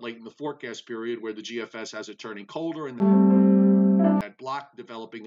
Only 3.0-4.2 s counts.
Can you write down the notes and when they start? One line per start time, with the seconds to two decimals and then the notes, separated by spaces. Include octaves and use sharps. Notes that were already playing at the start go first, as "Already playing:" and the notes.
Already playing: G3 A3
3.11 C4
3.30 C4
3.99 E4
4.04 D4